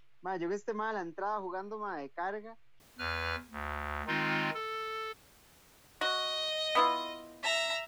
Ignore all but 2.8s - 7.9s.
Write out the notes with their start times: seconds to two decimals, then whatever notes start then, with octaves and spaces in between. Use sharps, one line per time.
2.99 E2 B4 F6
3.52 D2
4.07 D#3 G#3 C4 D#4 F4
4.55 A4
6.01 F#4 D#5
6.75 B3 E4 F4
7.43 E5 A#5